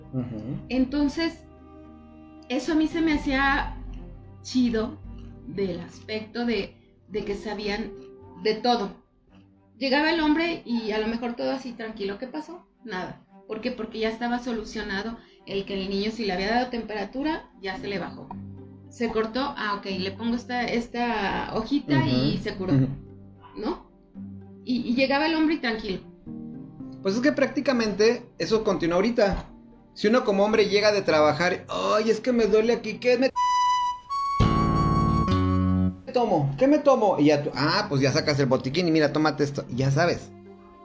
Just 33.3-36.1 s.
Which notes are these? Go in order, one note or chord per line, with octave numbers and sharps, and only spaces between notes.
B5
C#6
D1 A1 A2
F#2 F#3